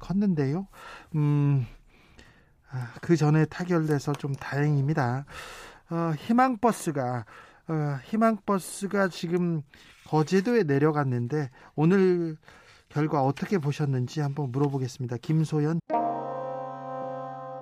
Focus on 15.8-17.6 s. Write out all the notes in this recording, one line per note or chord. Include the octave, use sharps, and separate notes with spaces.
C#3 A#3 C4 D#4